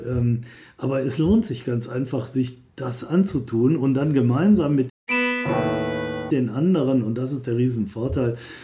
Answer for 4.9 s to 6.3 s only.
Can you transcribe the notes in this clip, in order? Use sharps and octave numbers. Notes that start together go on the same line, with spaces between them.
B3 B5 D7 E7
D#2 A2 B4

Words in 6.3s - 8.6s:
den anderen, und das ist der Riesenvorteil,